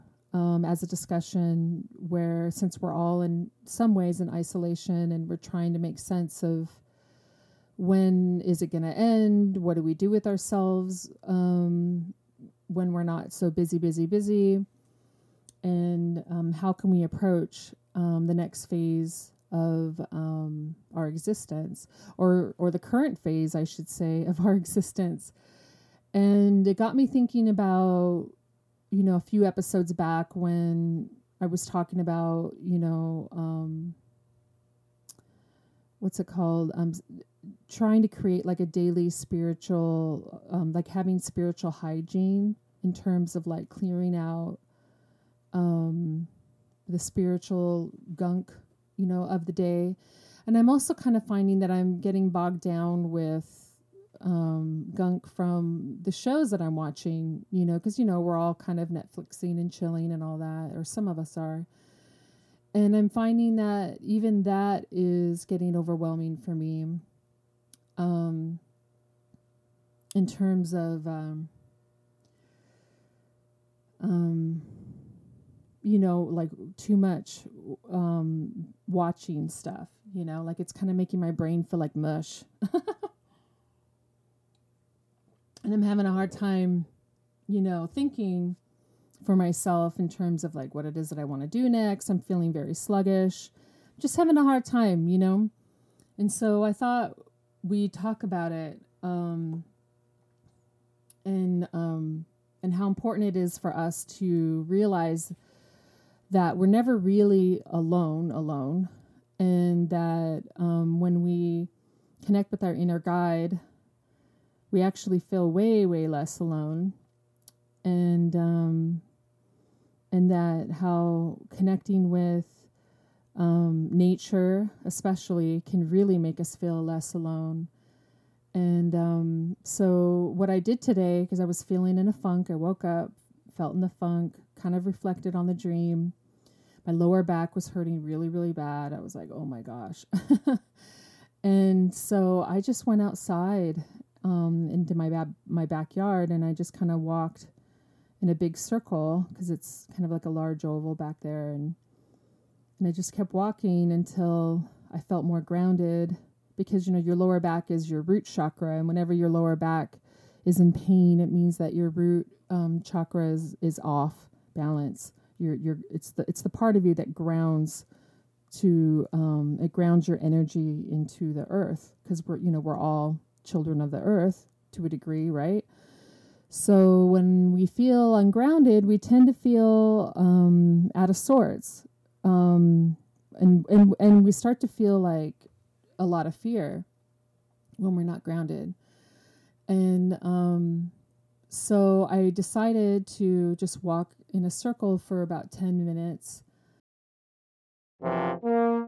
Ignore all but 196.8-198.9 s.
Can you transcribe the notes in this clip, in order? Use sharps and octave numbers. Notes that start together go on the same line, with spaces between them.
F#2 C3 E3 F3
A#3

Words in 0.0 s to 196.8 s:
um, as a discussion where, since we're all in some ways in isolation and we're trying to make sense of when is it going to end? What do we do with ourselves um, when we're not so busy, busy, busy? And um, how can we approach um, the next phase of um, our existence, or or the current phase, I should say, of our existence. And it got me thinking about, you know, a few episodes back when I was talking about, you know, um, what's it called? Um, trying to create like a daily spiritual, um, like having spiritual hygiene in terms of like clearing out um, the spiritual gunk you know, of the day. And I'm also kind of finding that I'm getting bogged down with um, gunk from the shows that I'm watching, you know, because, you know, we're all kind of Netflixing and chilling and all that, or some of us are. And I'm finding that even that is getting overwhelming for me um, in terms of, um, um, you know, like too much um, watching stuff, you know, like it's kind of making my brain feel like mush. and I'm having a hard time, you know, thinking for myself in terms of like what it is that I want to do next. I'm feeling very sluggish, just having a hard time, you know? And so I thought we'd talk about it um, and, um, and how important it is for us to realize that we're never really alone, alone. And that um, when we connect with our inner guide, we actually feel way, way less alone. And, um, and that how connecting with um, nature, especially, can really make us feel less alone. And um, so, what I did today, because I was feeling in a funk, I woke up, felt in the funk, kind of reflected on the dream. My lower back was hurting really, really bad. I was like, oh my gosh. and so I just went outside um, into my ba- my backyard, and I just kind of walked in a big circle because it's kind of like a large oval back there, and and I just kept walking until I felt more grounded because you know your lower back is your root chakra, and whenever your lower back is in pain, it means that your root um, chakra is, is off balance. Your your it's the it's the part of you that grounds to um, it grounds your energy into the earth because we're you know we're all children of the earth to a degree, right? So when we feel ungrounded, we tend to feel um, out of sorts, um, and and and we start to feel like a lot of fear when we're not grounded. And um, so I decided to just walk in a circle for about ten minutes